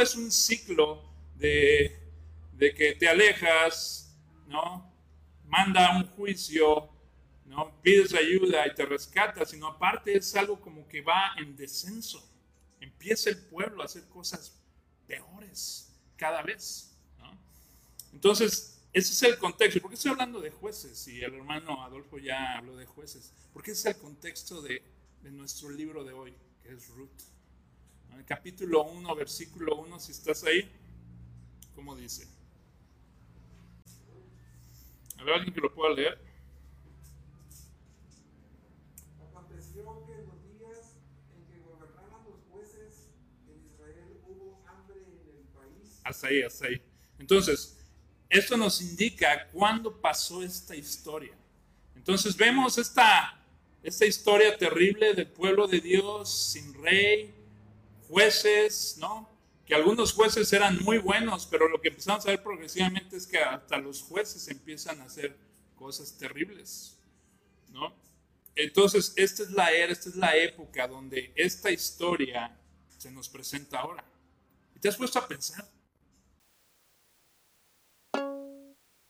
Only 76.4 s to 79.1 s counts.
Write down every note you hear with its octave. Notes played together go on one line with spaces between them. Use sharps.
C#4 C#5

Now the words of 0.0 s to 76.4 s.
es un ciclo de, que te alejas, ¿no? Manda un juicio, ¿no? Pides ayuda y te rescatas, sino aparte es algo como que va en descenso. Empieza el pueblo a hacer cosas peores cada vez, ¿no? Entonces, ese es el contexto. ¿Por qué estoy hablando de jueces? Y el hermano Adolfo ya habló de jueces. Porque ese es el contexto de, de nuestro libro de hoy, que es Ruth. En el capítulo 1, versículo 1, si estás ahí. ¿Cómo dice? ¿A ver alguien que lo pueda leer? Aconteció que en los días en que gobernaban los jueces en Israel hubo hambre en el país. Hasta ahí, hasta ahí. Entonces, esto nos indica cuándo pasó esta historia. Entonces vemos esta, esta historia terrible del pueblo de Dios sin rey, jueces, ¿no? que algunos jueces eran muy buenos, pero lo que empezamos a ver progresivamente es que hasta los jueces empiezan a hacer cosas terribles, ¿no? entonces, esta es la era, esta es la época donde esta historia se nos presenta ahora. Y te has puesto a pensar,